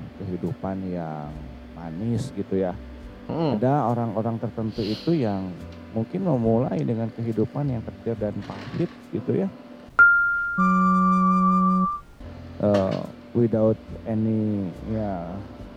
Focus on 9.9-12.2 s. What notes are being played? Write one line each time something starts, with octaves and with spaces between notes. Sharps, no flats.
F6
F#3 D6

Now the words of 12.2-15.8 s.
Eh, without any ya